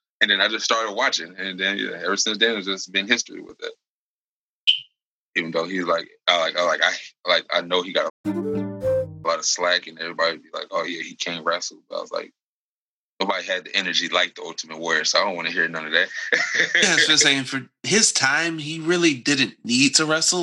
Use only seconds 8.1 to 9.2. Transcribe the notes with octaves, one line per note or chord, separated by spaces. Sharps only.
A2 G3 D4 D#4
F4
A4
A2 G3 D4
A1 G2 D#3 C5